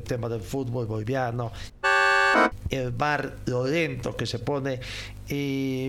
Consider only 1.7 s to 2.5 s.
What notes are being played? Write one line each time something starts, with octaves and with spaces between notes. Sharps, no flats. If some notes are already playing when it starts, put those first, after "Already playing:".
G4 C#5 A5 F#6
A3 A#3 C4 D#4 E4 F#5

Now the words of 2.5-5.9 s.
el bar, lo lento que se pone y